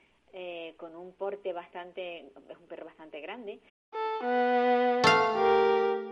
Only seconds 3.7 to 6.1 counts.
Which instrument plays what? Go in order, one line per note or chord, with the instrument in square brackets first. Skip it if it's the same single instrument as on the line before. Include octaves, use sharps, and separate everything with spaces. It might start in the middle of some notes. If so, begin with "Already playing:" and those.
[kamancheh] A4
B3
[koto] A3 F5
[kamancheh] G4 A#4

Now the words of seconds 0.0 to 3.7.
eh, con un porte bastante, es un perro bastante grande.